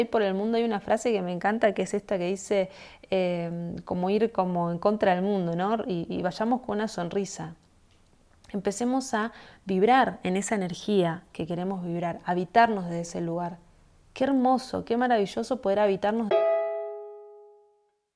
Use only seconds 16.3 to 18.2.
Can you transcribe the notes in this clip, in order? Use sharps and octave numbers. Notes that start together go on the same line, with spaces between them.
G#4 E5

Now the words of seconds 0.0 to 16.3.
por el mundo. Hay una frase que me encanta que es esta que dice em, como ir como en contra del mundo, ¿no? Y, vayamos con una sonrisa. Empecemos a vibrar en esa energía que queremos vibrar, habitarnos desde ese lugar. Qué hermoso, qué maravilloso poder habitarnos